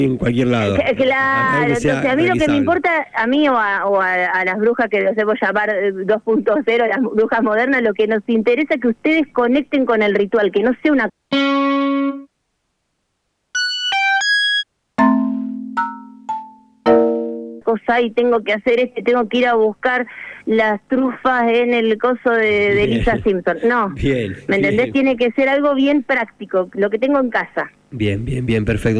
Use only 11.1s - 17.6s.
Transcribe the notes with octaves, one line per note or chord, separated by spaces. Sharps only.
C#4
F#6
G5
G#6
A3 C4 E5 A#5 C6 A6
A#5 E6 F#6
A5
A#3 E4 A#4 D5 E5 F#5